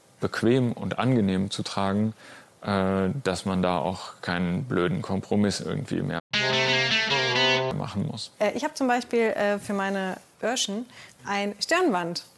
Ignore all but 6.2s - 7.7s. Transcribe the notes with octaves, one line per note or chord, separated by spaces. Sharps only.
C3 G#3
A3
B3
A#3
A3
C#3 A#3
C3
B2
C3 B3